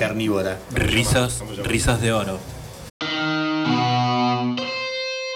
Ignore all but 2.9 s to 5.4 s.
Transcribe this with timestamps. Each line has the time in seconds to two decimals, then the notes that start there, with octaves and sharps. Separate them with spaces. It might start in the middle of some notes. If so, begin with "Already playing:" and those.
3.02 D#3
3.66 B2 F#4
4.58 C5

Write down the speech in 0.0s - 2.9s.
carnívora. Rizos, Rizos de Oro.